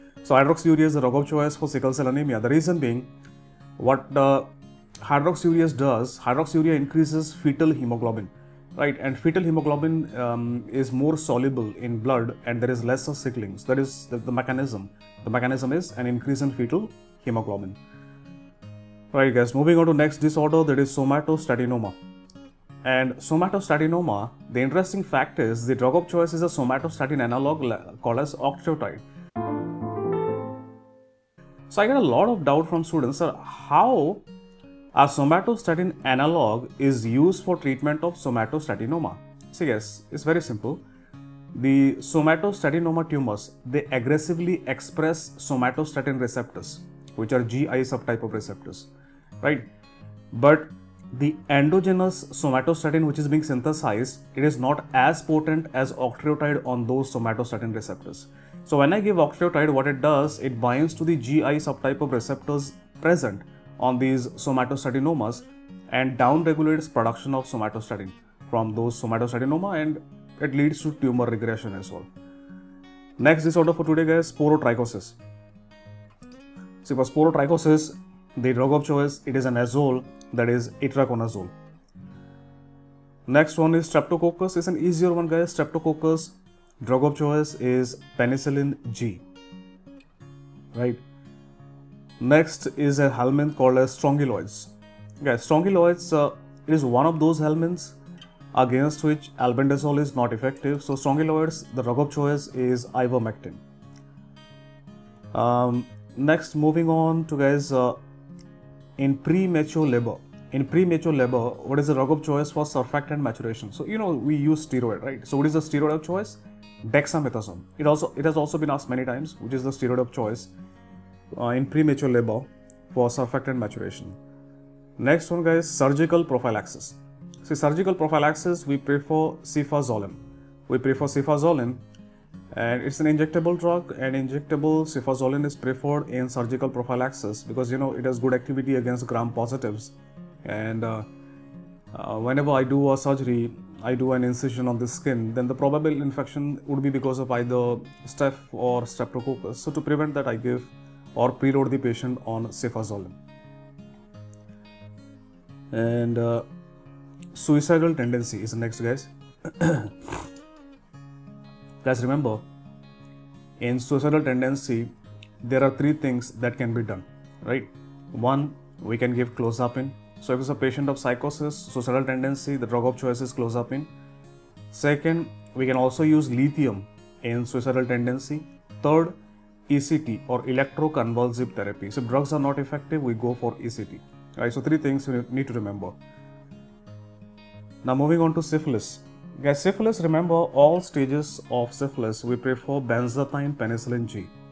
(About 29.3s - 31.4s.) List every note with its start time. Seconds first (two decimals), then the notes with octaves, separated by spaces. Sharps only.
29.36 A2 F4
29.47 D4
29.58 E3
29.81 A2 F4
29.96 G4
30.04 E3
30.12 A4
30.27 A2 C4